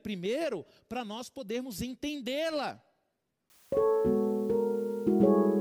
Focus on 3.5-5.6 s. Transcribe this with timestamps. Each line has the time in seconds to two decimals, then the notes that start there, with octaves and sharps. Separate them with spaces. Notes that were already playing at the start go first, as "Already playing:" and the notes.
3.72 A4 C#5
4.05 G#3 B3 F#4
4.50 A#4
5.07 G#3 E4 F#4
5.20 G3 E4 G#4 A4 C#5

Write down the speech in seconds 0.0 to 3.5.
primeiro para nós podermos entendê-la